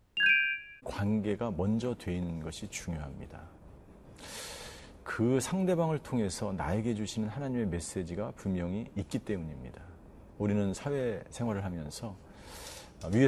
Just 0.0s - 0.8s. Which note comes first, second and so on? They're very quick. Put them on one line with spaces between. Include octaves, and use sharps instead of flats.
F7 G#6 G6 D#7 D7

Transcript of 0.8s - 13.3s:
관계가 먼저 돼 있는 것이 중요합니다. 그 상대방을 통해서 나에게 주시는 하나님의 메시지가 분명히 있기 때문입니다. 우리는 사회 생활을 하면서 위에